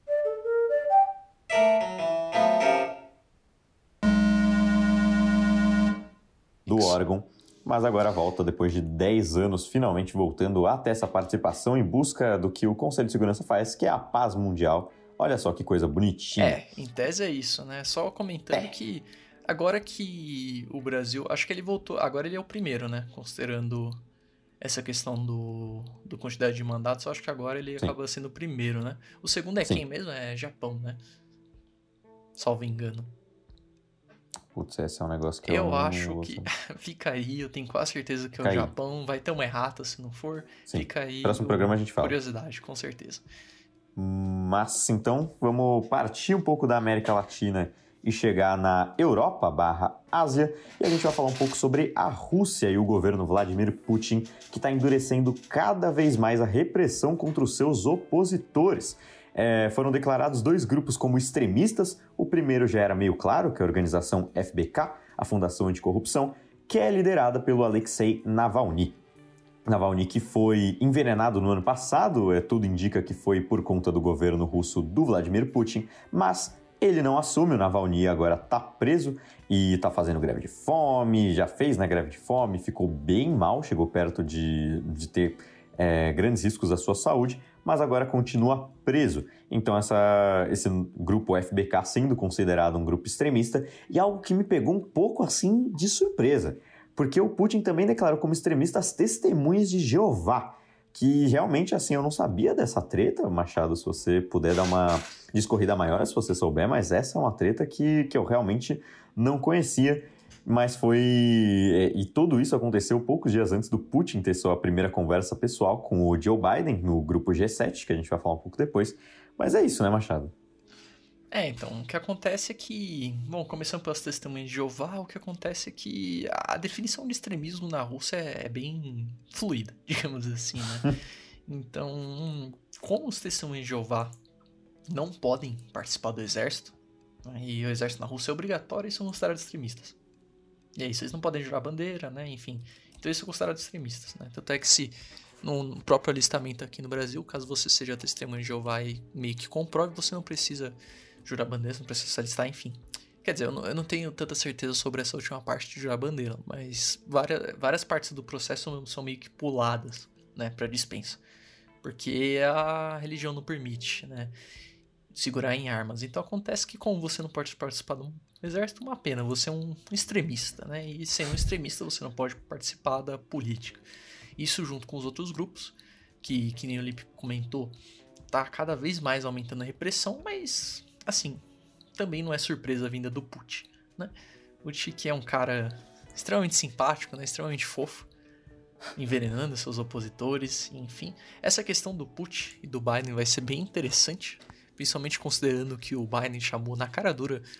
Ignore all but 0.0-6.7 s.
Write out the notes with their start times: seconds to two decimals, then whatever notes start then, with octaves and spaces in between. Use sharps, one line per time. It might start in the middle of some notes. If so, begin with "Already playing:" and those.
0.08 D5
0.25 A4
0.44 A#4
0.69 D5
0.90 G5
1.50 A3 A#4 D5 E5
1.81 F#3
1.99 E3
2.32 F3 F#3 A3 B3
2.60 C3 F3 C#4 A4 A#4
4.03 B1 G#3